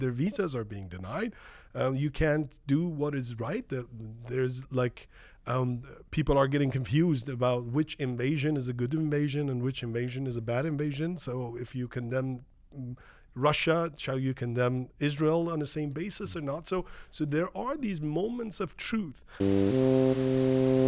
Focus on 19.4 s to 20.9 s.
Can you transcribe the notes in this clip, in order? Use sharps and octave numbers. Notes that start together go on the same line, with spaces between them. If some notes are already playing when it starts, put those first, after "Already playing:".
Already playing: G2
C3
C3